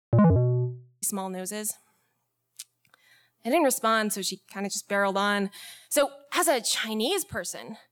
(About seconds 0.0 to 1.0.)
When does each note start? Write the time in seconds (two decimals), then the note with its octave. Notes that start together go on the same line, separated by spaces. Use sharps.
0.13 A#2
0.19 G#3
0.24 E3
0.30 F#2
0.36 B2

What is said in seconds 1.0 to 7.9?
small noses? I didn't respond, so she kind of just barreled on. So as a Chinese person,